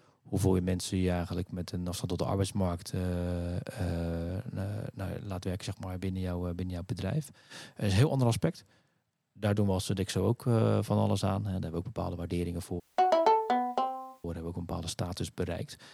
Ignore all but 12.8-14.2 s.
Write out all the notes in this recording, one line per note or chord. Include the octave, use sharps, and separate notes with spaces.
F#4
E4
A4
B3
C4